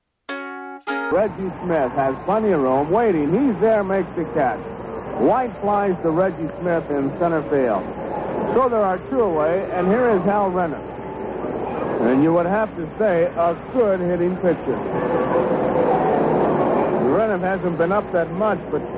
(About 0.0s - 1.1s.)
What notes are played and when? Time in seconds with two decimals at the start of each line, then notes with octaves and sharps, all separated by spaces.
0.29 C#4 F#4
0.87 A#3 C#4 G#4 A#4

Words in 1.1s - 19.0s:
Reggie Smith has plenty of room, waiting. He's there, makes the catch. White flies to Reggie Smith in center field. So there are two away, and here is Hal Reniff. And you would have to say a good hitting pitcher. Reniff hasn't been up that much, but